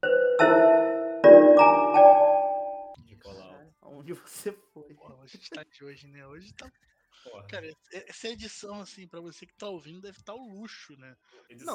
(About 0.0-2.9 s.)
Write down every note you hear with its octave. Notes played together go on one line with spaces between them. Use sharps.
B4 C5
E4 A#4 C5 E5 A5 E6
D4 D#4 F4 G4 A#4 D5
G#5 A#5 D6
D5 G5 A5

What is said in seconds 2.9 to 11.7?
de colar alto. Onde você foi? Pô, hoje tá de hoje, né? Hoje tá. Porra, Cara, essa edição, assim, pra você que tá ouvindo, deve estar o luxo, né? edição